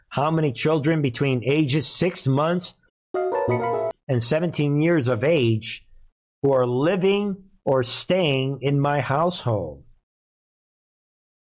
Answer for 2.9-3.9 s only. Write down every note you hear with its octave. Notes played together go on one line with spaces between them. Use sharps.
F#4 D#5 F5
A#4 B4 C#5 A5
A#2 F#4 D#5 B5 C#7
A#4 F5 B5
G#4 E5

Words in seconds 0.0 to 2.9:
how many children between ages six months